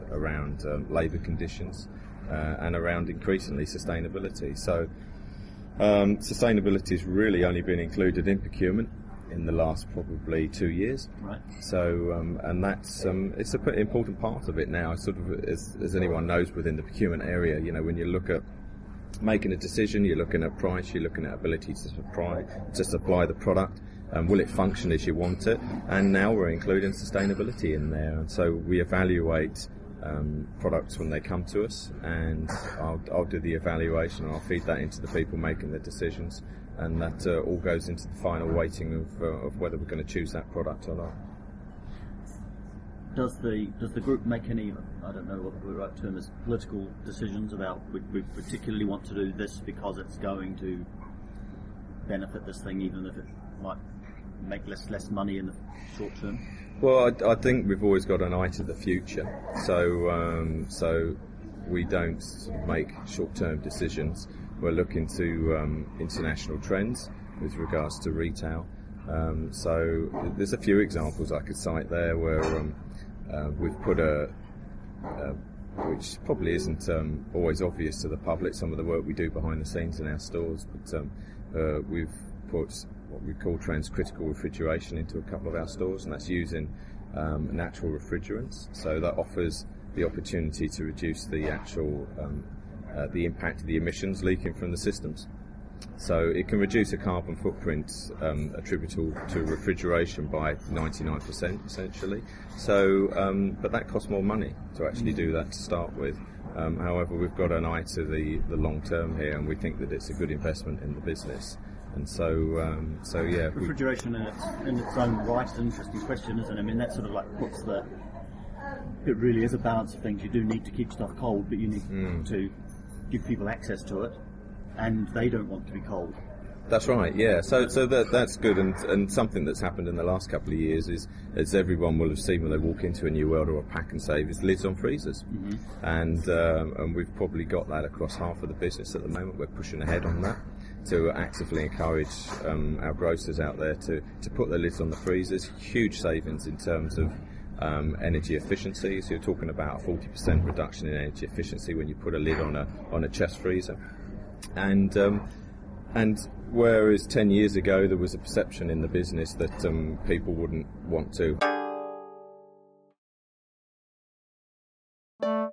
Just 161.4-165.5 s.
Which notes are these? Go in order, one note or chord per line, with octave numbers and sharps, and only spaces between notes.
D3 G3 G#4
A3 D5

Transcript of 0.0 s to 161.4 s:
around um, labour conditions uh, and around increasingly sustainability. So um, sustainability has really only been included in procurement in the last probably two years. Right. So, um, and that's um, it's a pretty important part of it now. Sort of, as, as anyone knows, within the procurement area, you know, when you look at making a decision, you're looking at price, you're looking at ability to supply to supply the product, and will it function as you want it? And now we're including sustainability in there, and so we evaluate. Um, products when they come to us, and I'll, I'll do the evaluation and I'll feed that into the people making the decisions, and that uh, all goes into the final weighting of, uh, of whether we're going to choose that product or not. Does the does the group make any I don't know what the right term is political decisions about we, we particularly want to do this because it's going to benefit this thing even if it might make less less money in the short term? Well, I, I think we've always got an eye to the future, so um, so we don't make short-term decisions. We're looking to um, international trends with regards to retail. Um, so there's a few examples I could cite there where um, uh, we've put a, a which probably isn't um, always obvious to the public. Some of the work we do behind the scenes in our stores, but um, uh, we've put what we call transcritical refrigeration into a couple of our stores, and that's using um, natural refrigerants. So that offers the opportunity to reduce the actual um, uh, the impact of the emissions leaking from the systems. So it can reduce a carbon footprint um, attributable to refrigeration by 99% essentially. So, um, but that costs more money to actually do that to start with. Um, however, we've got an eye to the, the long term here, and we think that it's a good investment in the business. And so, um, so yeah, Refrigeration in its in its own right is an interesting question, isn't it? I mean that sort of like puts the it really is a balance of things. You do need to keep stuff cold, but you need to give people access to it, and they don't want to be cold. That's right, yeah. So, so that that's good, and and something that's happened in the last couple of years is, as everyone will have seen when they walk into a new world or a Pak'nSave, is lids on freezers, and um, and we've probably got that across half of the business at the moment. We're pushing ahead on that to actively encourage um, our grocers out there to to put their lids on the freezers. Huge savings in terms of. Um, energy efficiency. So you're talking about a 40% reduction in energy efficiency when you put a lid on a on a chest freezer, and um, and whereas 10 years ago there was a perception in the business that um, people wouldn't want to